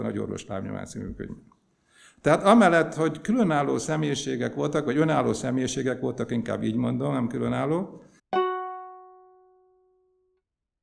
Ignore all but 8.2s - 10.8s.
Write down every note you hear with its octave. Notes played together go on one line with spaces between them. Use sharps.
F#4 F#5